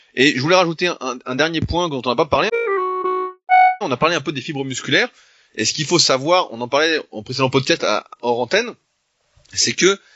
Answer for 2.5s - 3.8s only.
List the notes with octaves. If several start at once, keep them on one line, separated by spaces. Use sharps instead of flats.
A#4
G4
F#4
F#4
F#5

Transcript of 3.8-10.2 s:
On a parlé un peu des fibres musculaires. Et ce qu'il faut savoir, on en parlait en précédent podcast à, hors antenne, c'est que